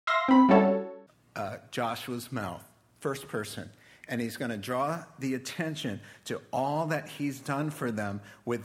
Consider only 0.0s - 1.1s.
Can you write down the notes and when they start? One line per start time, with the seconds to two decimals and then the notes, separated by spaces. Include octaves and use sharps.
0.07 E5 F5 C6 A#6
0.28 C4 B5
0.49 G3 C#4 E4 F#4 A4 C#5